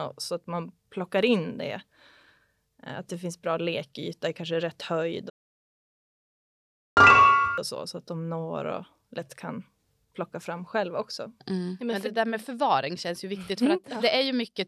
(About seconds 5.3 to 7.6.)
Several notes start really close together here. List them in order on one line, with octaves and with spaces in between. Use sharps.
F6 D6 B6 E7 C#6